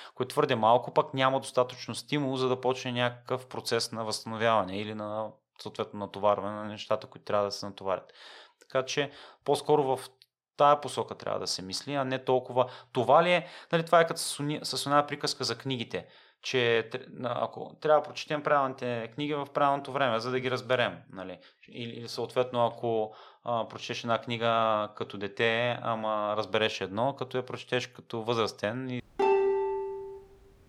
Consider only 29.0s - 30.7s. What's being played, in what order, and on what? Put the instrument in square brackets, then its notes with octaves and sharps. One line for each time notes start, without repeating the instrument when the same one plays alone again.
[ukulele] G4 A5